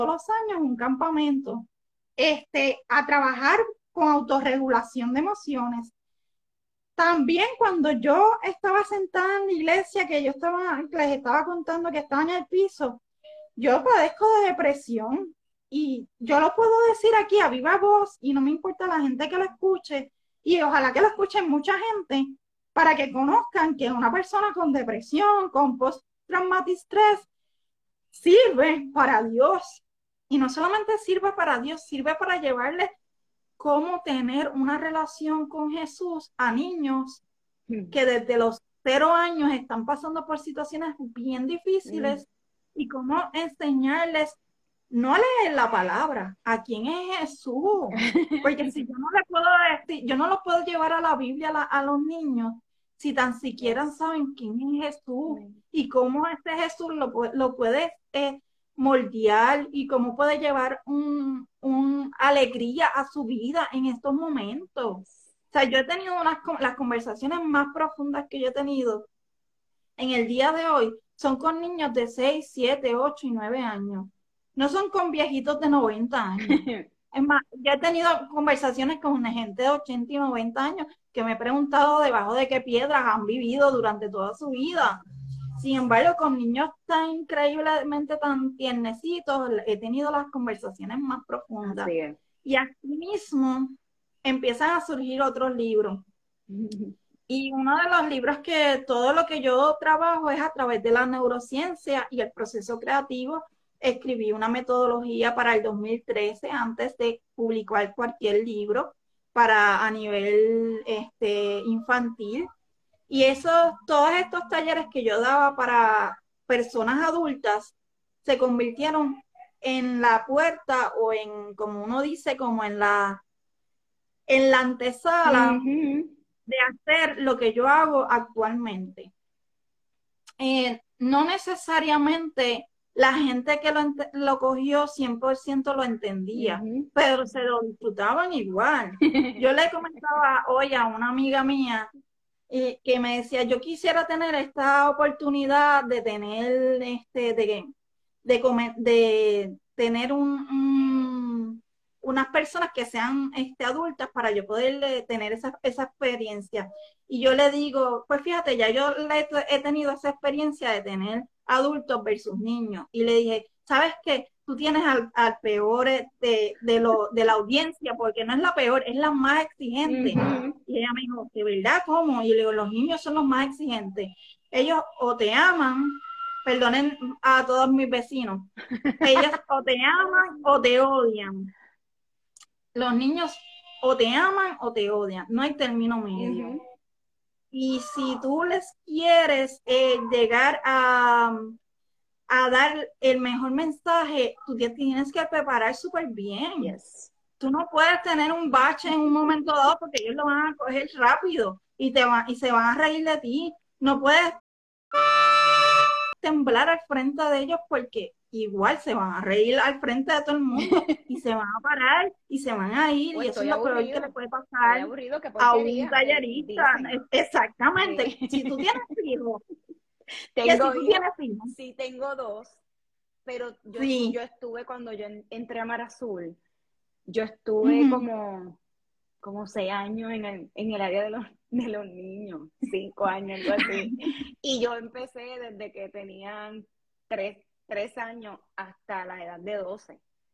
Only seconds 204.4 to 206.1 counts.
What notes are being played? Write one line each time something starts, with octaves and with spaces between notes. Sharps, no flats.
D5 E6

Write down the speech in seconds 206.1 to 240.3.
temblar al frente de ellos porque igual se van a reír al frente de todo el mundo y se van a parar y se van a ir. Y eso es lo peor que le puede pasar a un tallerista. Exactamente. Si tú tienes hijos, tengo Sí, tengo dos, pero yo, yo estuve cuando yo entré a Mar Azul, yo estuve como como seis años en el, en el área de los, de los niños, cinco años, algo así. Y yo empecé desde que tenían tres, tres años hasta la edad de 12.